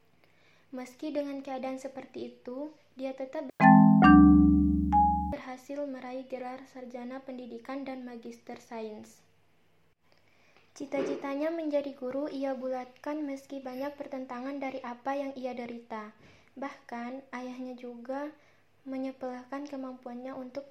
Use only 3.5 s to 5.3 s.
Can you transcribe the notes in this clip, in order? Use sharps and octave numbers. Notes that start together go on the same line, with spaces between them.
E3 G#3 C4 G5 A5 A6
D2 F#3 D4 G6
G#5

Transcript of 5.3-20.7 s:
berhasil meraih gelar sarjana pendidikan dan magister sains. Cita-citanya menjadi guru ia bulatkan meski banyak pertentangan dari apa yang ia derita. Bahkan, ayahnya juga menyepelekan kemampuannya untuk